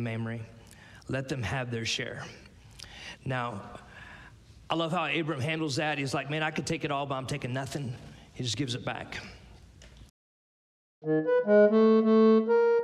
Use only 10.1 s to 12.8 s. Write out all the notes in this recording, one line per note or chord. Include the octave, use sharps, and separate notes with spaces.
D#3
B4
G#3
A3
A3
A#4